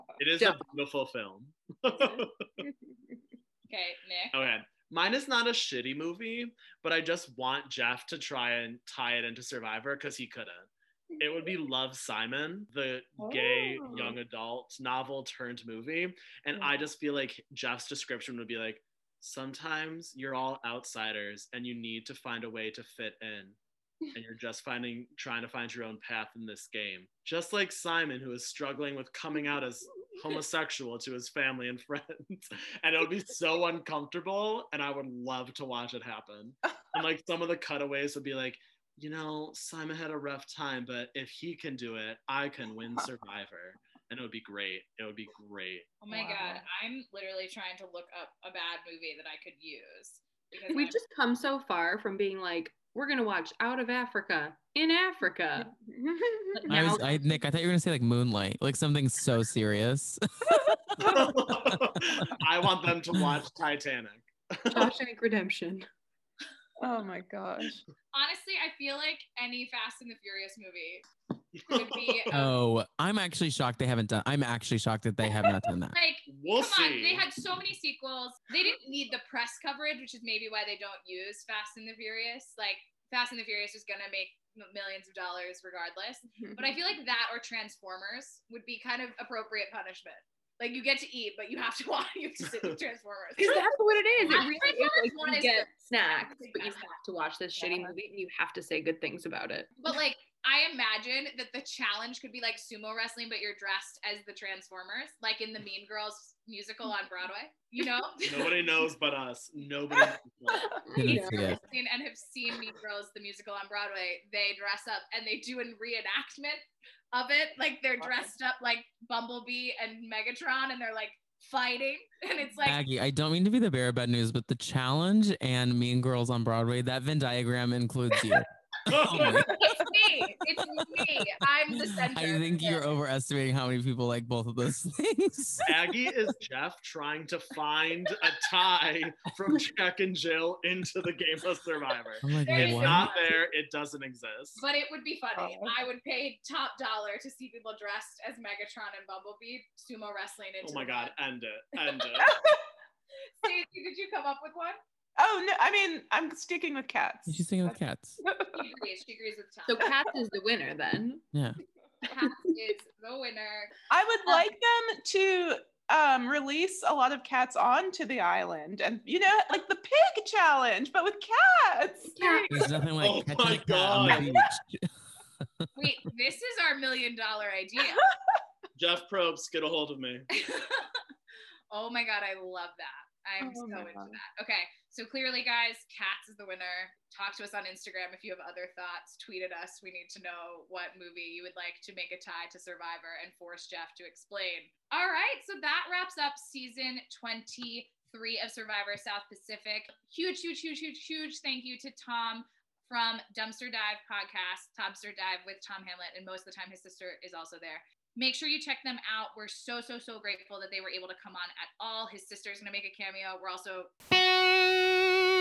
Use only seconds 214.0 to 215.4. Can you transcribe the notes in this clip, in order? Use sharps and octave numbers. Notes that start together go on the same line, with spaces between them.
F#4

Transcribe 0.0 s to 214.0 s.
it is Yeah. a beautiful film. okay, Nick. Okay. Mine is not a shitty movie, but I just want Jeff to try and tie it into Survivor because he couldn't. It would be Love Simon, the gay Oh. young adult novel turned movie. And I just feel like Jeff's description would be like, sometimes you're all outsiders and you need to find a way to fit in. And you're just finding trying to find your own path in this game. Just like Simon, who is struggling with coming out as homosexual to his family and friends. And it would be so uncomfortable. And I would love to watch it happen. And like some of the cutaways would be like, you know, Simon had a rough time, but if he can do it, I can win Survivor. And it would be great. It would be great. Oh my Wow. god, I'm literally trying to look up a bad movie that I could use We've I'm- just come so far from being like, we're gonna watch Out of Africa in Africa. I was, I, Nick, I thought you were gonna say like Moonlight, like something so serious. I want them to watch Titanic. Shawshank Redemption. oh my gosh. honestly, I feel like any Fast and the Furious movie would be a- oh, I'm actually shocked they haven't done. I'm actually shocked that they have not done that. like We'll Come on, they had so many sequels. They didn't need the press coverage, which is maybe why they don't use Fast and the Furious. Like Fast and the Furious is gonna make millions of dollars regardless. Mm-hmm. But I feel like that or Transformers would be kind of appropriate punishment. Like you get to eat, but you have to watch. You have to sit with Transformers. Because that's what it is. It That's really what is like one you is get good. snacks, but you have to watch this shitty movie and you have to say good things about it. But like I imagine that the challenge could be like sumo wrestling, but you're dressed as the Transformers, like in the Mean Girls musical on Broadway. You know? Nobody knows but us. Nobody knows but us. Yeah. see it. seen and have seen Mean Girls the musical on Broadway, they dress up and they do a reenactment of it. Like they're dressed up like Bumblebee and Megatron, and they're like fighting, and it's like Maggie, I don't mean to be the bearer of bad news, but the challenge and Mean Girls on Broadway, that Venn diagram includes you. It's me, it's me. I'm the center. I think you're overestimating how many people like both of those things. Aggie is Jeff trying to find a tie from Jack and Jill into the game of Survivor. I'm like, It's what? not there. It doesn't exist. But it would be funny. Oh. I would pay top dollar to see people dressed as Megatron and Bumblebee sumo wrestling oh into. Oh my God, ring. end it. End it. Stacey, did you come up with one? Oh no, I mean I'm sticking with cats. She's sticking with cats. She agrees. She agrees with Tom. So Cats is the winner then. Yeah. Cats is the winner. I would like them to um, release a lot of cats onto the island, and you know, like the pig challenge, but with cats. Cat- There's nothing like Oh catching my a cat on God. the beach. Wait, this is our million dollar idea. Jeff Probst, get a hold of me. oh my god, I love that. I'm Oh so into God. that. Okay, so clearly, guys, Cats is the winner. Talk to us on Instagram if you have other thoughts. Tweet at us. We need to know what movie you would like to make a tie to Survivor and force Jeff to explain. All right, so that wraps up season 23 of Survivor South Pacific. Huge, huge, huge, huge, huge thank you to Tom from Dumpster Dive podcast, Dumpster Dive with Tom Hamlet, and most of the time his sister is also there make sure you check them out. We're so, so, so grateful that they were able to come on at all. His sister's going to make a cameo. We're also